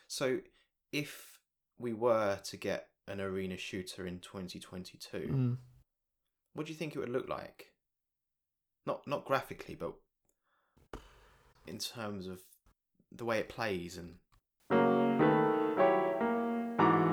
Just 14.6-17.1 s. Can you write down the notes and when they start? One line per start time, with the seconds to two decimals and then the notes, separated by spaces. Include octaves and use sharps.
14.70 C#3 F#3 A#3
15.19 D#3 A3 B4
15.77 F#3 E4 G4 C#5
16.21 A#3
16.79 G#2 E3 F#4 A#5 D6